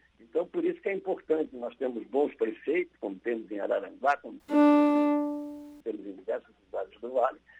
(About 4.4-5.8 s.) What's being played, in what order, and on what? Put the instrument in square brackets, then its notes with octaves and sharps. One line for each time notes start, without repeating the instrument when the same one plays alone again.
[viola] D4